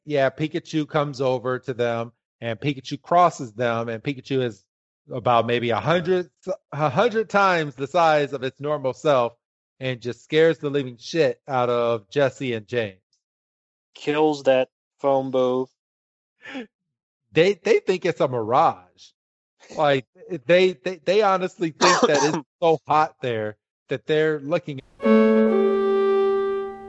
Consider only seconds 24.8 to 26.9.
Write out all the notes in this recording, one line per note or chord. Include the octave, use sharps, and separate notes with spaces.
A3 C#5
G4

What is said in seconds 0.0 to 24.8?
yeah, Pikachu comes over to them and Pikachu crosses them and Pikachu is about maybe a hundred a hundred times the size of its normal self and just scares the living shit out of Jessie and James. Kills that phone booth. They they think it's a mirage. Like they they, they honestly think that it's so hot there that they're looking